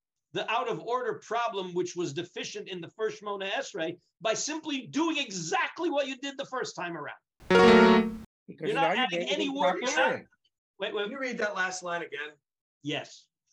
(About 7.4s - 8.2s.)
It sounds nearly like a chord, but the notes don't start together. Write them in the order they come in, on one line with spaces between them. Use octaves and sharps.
F#3 A#4 F#4 A#3 A3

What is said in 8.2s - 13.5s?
Because You're not now adding any the word- proper you're not- thing. Wait, Can wait. you read that last line again? Yes.